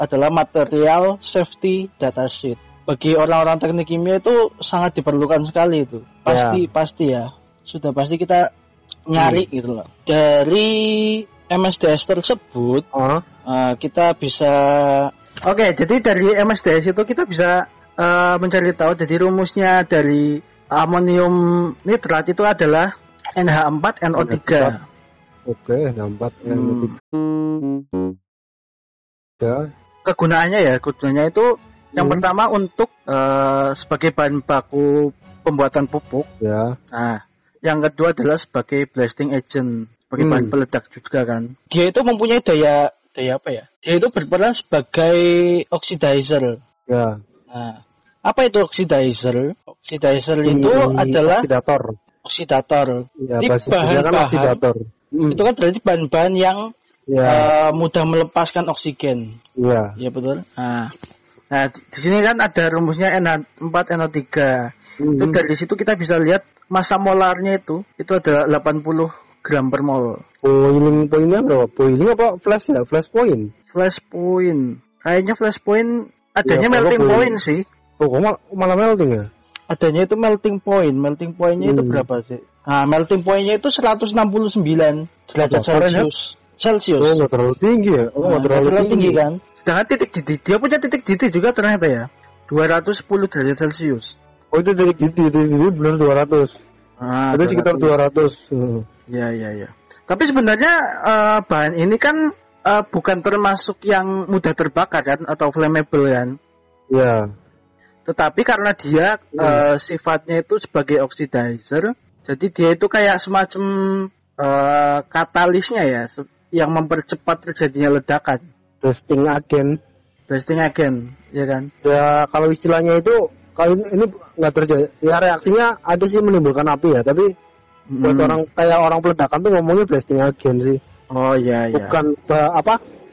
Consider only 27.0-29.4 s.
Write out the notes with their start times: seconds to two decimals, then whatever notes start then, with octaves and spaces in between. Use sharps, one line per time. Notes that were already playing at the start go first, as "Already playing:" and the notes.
27.13 D#3
27.62 C#3
27.93 F#2